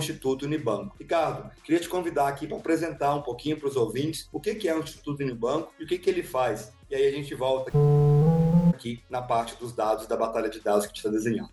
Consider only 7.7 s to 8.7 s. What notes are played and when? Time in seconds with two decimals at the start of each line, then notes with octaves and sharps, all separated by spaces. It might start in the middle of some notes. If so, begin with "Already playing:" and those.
7.74 D3
8.21 D#3
8.26 E3
8.53 F3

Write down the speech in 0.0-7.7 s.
Instituto Unibanco. Ricardo, queria te convidar aqui para apresentar um pouquinho para os ouvintes o que, que é o Instituto Unibanco e o que, que ele faz e aí a gente volta